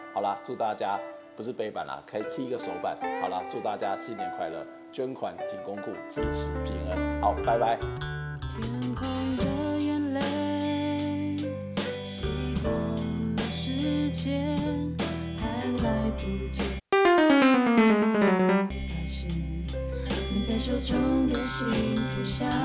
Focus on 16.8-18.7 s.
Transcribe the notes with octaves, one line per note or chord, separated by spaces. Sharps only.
G4
F4
D#4
C#4
C4
B3
A#3
A3
G#3
A3
G#3
G3
F#3
F#3
G3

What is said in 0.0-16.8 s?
好啦，祝大家。不是背板啦，可以贴一个手板。好了，祝大家新年快乐！捐款挺公库，支持平安。好，拜拜。不觉